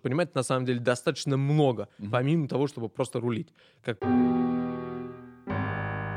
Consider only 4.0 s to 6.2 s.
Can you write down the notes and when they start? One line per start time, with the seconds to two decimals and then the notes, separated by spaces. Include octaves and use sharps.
4.02 E2 B2 G4
5.47 G#1 G3